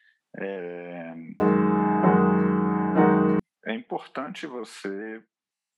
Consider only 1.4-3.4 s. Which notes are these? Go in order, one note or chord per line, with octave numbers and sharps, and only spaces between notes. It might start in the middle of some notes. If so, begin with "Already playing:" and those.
Already playing: F#2 D#3 G#3 D#4 F#4
F#2 D#3 G#3 D#4 F#4
F#2 D#3 G#3 D#4 F#4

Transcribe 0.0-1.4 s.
é,